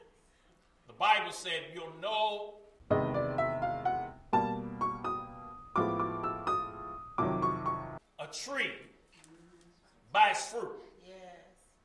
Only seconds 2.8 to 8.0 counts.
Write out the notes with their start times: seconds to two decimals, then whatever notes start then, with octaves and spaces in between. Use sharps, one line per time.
2.90 E2 C3 D#3 G#3 B3 D#5
3.14 D5
3.38 E5
3.62 F5
3.85 F#5
4.33 B2 G3 A#3 A5
4.81 C#6
5.04 D#6
5.76 A2 F3 G#3 B3 D6
5.99 D6
6.23 E6
6.47 D#6
7.18 F2 C3 D#3 F#3 D6
7.42 C#6
7.66 C#6